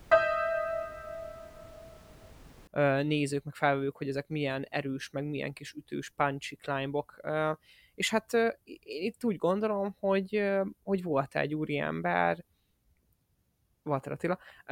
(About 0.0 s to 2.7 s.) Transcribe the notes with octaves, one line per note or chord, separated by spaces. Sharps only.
D#5 E5 D#6 G6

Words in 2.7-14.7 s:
nézők, meg felvők, hogy ezek milyen erős, meg milyen kis ütős punchy climbok. És hát én itt úgy gondolom, hogy, hogy volt egy úriember, Walter Attila,